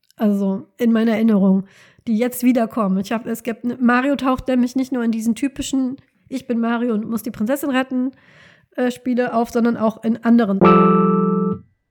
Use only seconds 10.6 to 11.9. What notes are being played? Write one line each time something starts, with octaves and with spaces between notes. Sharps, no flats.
F3 G3 A4 D6 E6